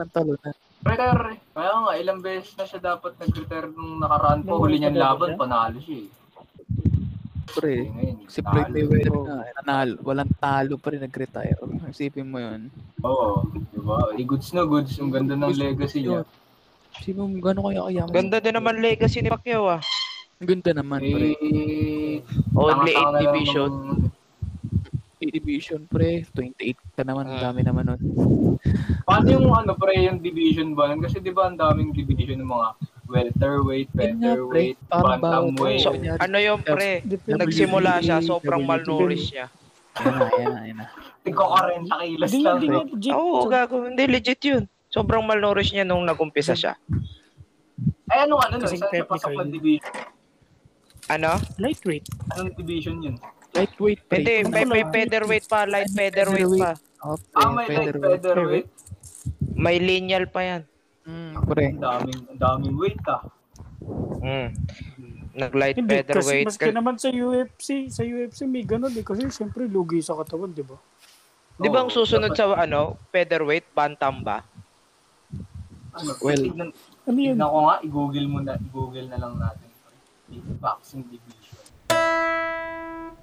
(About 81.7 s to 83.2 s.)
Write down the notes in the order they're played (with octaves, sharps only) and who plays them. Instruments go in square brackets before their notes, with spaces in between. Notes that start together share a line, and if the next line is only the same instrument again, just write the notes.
[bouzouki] E4